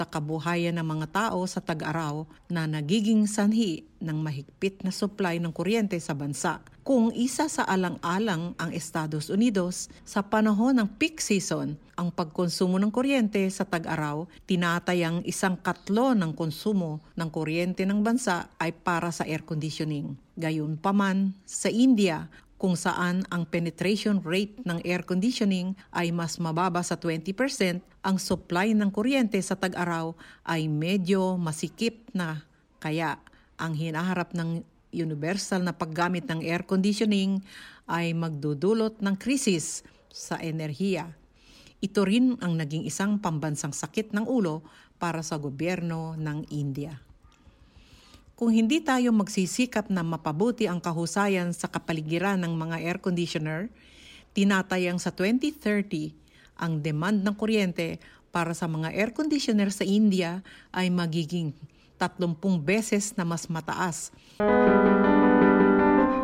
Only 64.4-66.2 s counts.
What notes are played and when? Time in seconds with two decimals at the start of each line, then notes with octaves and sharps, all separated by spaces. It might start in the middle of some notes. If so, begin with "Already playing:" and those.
Already playing: G#3
64.48 B3
64.67 G3
64.86 G3
65.04 D4
65.23 B3
65.41 G3
65.60 G3
65.79 D4
65.97 C4